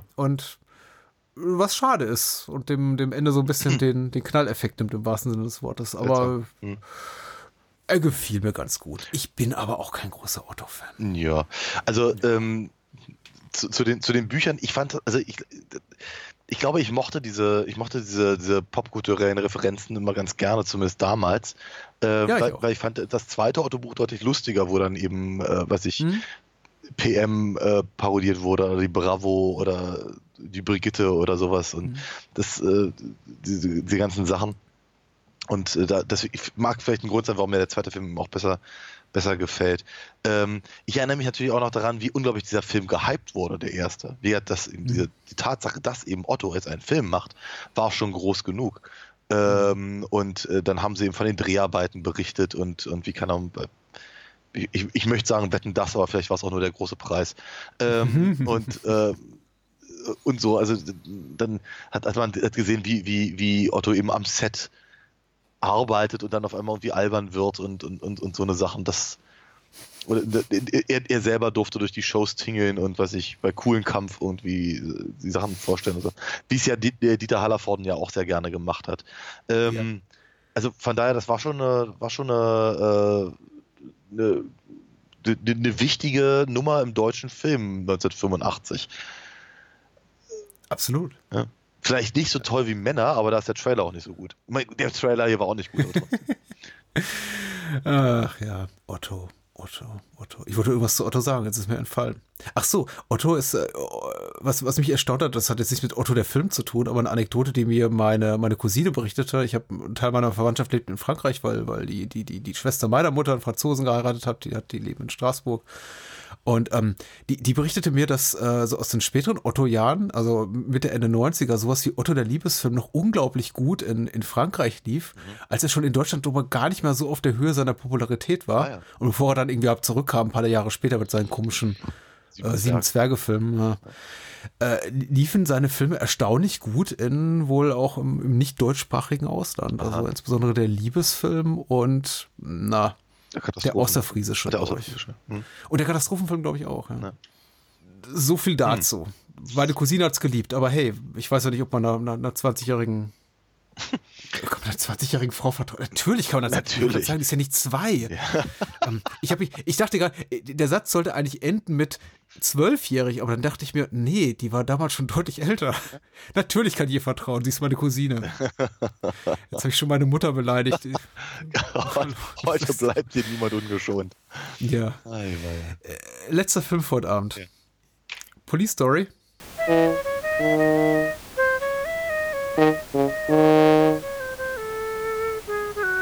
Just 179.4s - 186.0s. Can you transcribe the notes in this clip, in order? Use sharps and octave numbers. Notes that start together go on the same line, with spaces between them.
E5
E3 D#5
C#5
C#5
D#5
D#3 E5
D#5
E5
D#5
C5
C#5
E5
D#5
C#5
D#3 D#5
C#3
D#5
D#3 C#5
C#5
C#5
C#5
C5
C5
A4
G#4
G#4
F#4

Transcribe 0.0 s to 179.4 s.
Und was schade ist und dem, dem Ende so ein bisschen den, den Knalleffekt nimmt im wahrsten Sinne des Wortes. Aber Hm. er gefiel mir ganz gut. Ich bin aber auch kein großer Otto-Fan. Ja, also ähm, zu, zu, den, zu den Büchern, ich fand, also ich, ich glaube, ich mochte diese, ich mochte diese, diese popkulturellen Referenzen immer ganz gerne, zumindest damals. Äh, Ja, ich weil, auch. weil ich fand das zweite Otto-Buch deutlich lustiger, wo dann eben, äh, was ich, Mhm. PM äh, parodiert wurde, oder die Bravo oder die Brigitte oder sowas und das, äh, diese, diese ganzen Sachen. Und äh, da, das ich mag vielleicht ein Grund sein, warum mir der zweite Film auch besser, besser gefällt. Ähm, ich erinnere mich natürlich auch noch daran, wie unglaublich dieser Film gehypt wurde, der erste. Wie hat das eben, diese, die Tatsache, dass eben Otto jetzt einen Film macht, war schon groß genug. Ähm, und äh, dann haben sie eben von den Dreharbeiten berichtet und, und wie kann er, ich, ich, ich möchte sagen, wetten das, aber vielleicht war es auch nur der große Preis. Ähm, und äh, und so, also dann hat, hat man hat gesehen, wie, wie, wie Otto eben am Set arbeitet und dann auf einmal irgendwie albern wird und, und, und, und so eine Sachen. Das, oder er, er selber durfte durch die Shows tingeln und was ich bei coolen Kampf irgendwie äh, die Sachen vorstellen und so. Wie es ja Dieter Hallervorden ja auch sehr gerne gemacht hat. Ähm, ja. Also von daher, das war schon eine, war schon eine, äh, eine, eine wichtige Nummer im deutschen Film 1985. Absolut. Ja. Vielleicht nicht so toll wie Männer, aber da ist der Trailer auch nicht so gut. Der Trailer hier war auch nicht gut. Ach ja, Otto. Otto, Otto. Ich wollte irgendwas zu Otto sagen, jetzt ist mir entfallen. Ach so, Otto ist, äh, was, was mich erstaunt hat, das hat jetzt nicht mit Otto der Film zu tun, aber eine Anekdote, die mir meine, meine Cousine berichtete. Ich habe einen Teil meiner Verwandtschaft lebt in Frankreich, weil, weil die, die, die, die Schwester meiner Mutter einen Franzosen geheiratet hat, die hat, die leben in Straßburg. Und ähm, die, die berichtete mir, dass äh, so aus den späteren Otto-Jahren, also Mitte, Ende 90er, sowas wie Otto der Liebesfilm noch unglaublich gut in, in Frankreich lief, mhm. als er schon in Deutschland aber gar nicht mehr so auf der Höhe seiner Popularität war. Ah, ja. Und bevor er dann irgendwie ab zurückkam, ein paar Jahre später mit seinen komischen äh, Sieben Zwerge-Filmen, ja. äh, liefen seine Filme erstaunlich gut in wohl auch im, im nicht deutschsprachigen Ausland. Also Aha. Also insbesondere der Liebesfilm und na, der, Außerfriesische. Der Außerfriesische. Hm. Und der Katastrophenfilm, glaube ich, auch. Ja. Ja. So viel dazu. Hm. Meine Cousine hat's geliebt, aber hey, ich weiß ja nicht, ob man einer, einer 20-jährigen kann man einer 20-jährigen Frau vertrauen? Natürlich kann man das Natürlich. sagen, ist ja nicht zwei. Ja. Ähm, ich, hab, ich, ich dachte gerade, der Satz sollte eigentlich enden mit zwölfjährig, aber dann dachte ich mir, nee, die war damals schon deutlich älter. Natürlich kann ich ihr vertrauen, sie ist meine Cousine. Jetzt habe ich schon meine Mutter beleidigt. Heute bleibt hier niemand ungeschont. Ja. Äh, letzter Film vor Abend. Ja. Police Story.